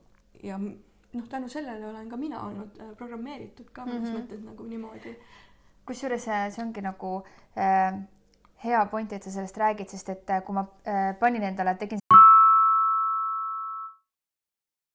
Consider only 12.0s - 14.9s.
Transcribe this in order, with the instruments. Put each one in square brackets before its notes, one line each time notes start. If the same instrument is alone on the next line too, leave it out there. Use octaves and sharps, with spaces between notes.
[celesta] C#6 E6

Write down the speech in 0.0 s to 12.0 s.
ja noh, tänu sellele olen ka mina olnud äh, programmeeritud ka mõnes mm -hmm. mõttes nagu niimoodi. kusjuures äh, see ongi nagu äh, hea point, et sa sellest räägid, sest et äh, kui ma äh, panin endale, tegin